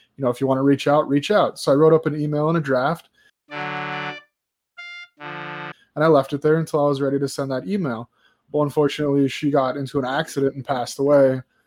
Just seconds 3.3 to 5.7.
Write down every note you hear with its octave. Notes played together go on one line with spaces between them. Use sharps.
D3 F#3 D5
D5
F5
D3 F3